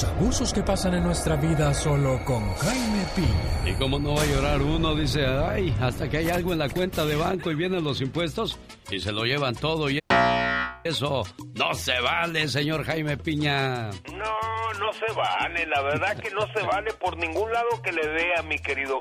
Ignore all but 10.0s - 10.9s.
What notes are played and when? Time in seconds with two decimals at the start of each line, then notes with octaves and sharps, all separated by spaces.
10.10 B1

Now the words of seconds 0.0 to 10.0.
abusos que pasan en nuestra vida solo con Jaime Piña. Y como no va a llorar uno, dice, ay, hasta que hay algo en la cuenta de banco y vienen los impuestos y se lo llevan todo y